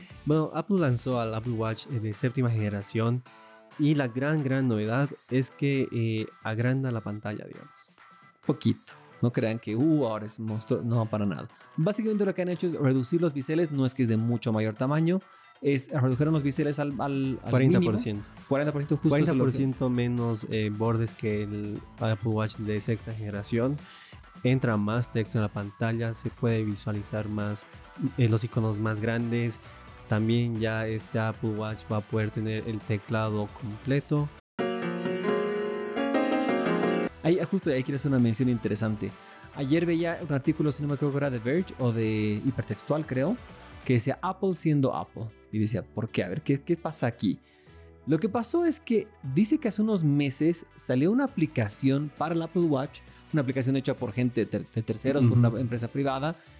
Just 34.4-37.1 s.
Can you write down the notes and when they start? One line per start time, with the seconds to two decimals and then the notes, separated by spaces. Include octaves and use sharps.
34.59 F#3 A#3
34.82 F3
35.05 F#3
35.23 G#3
35.28 F#3 A#3
35.96 A#3 C#4
36.14 C4 D#4
36.31 C4 D#4
36.48 F#3 A#3
36.65 F3 G#3
36.83 F#3 A#3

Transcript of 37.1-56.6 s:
Ahí, justo ahí quiero hacer una mención interesante. Ayer veía un artículo, si no me acuerdo, era de Verge o de Hipertextual, creo, que decía Apple siendo Apple. Y decía, ¿por qué? A ver, ¿qué, qué pasa aquí? Lo que pasó es que dice que hace unos meses salió una aplicación para el Apple Watch, una aplicación hecha por gente de terceros, por una empresa privada,